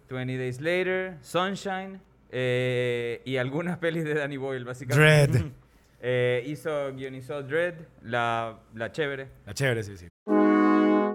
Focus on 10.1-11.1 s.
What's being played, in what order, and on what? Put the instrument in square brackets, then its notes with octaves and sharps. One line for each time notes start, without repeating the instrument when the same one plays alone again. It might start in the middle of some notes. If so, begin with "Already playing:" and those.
[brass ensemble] G#3 B3 F#4 [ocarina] D#4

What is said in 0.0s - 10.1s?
20 Days Later, Sunshine eh, y algunas pelis de Danny Boyle, básicamente. Dread. Eh, hizo, guionizó Dread, la, la chévere. La chévere, sí, sí.